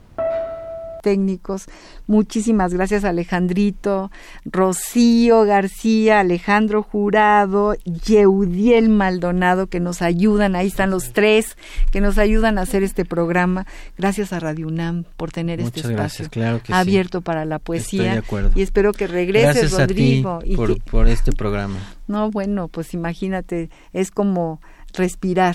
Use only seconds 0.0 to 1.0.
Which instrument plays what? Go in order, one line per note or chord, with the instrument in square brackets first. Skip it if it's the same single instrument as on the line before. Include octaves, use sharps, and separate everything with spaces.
[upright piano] E5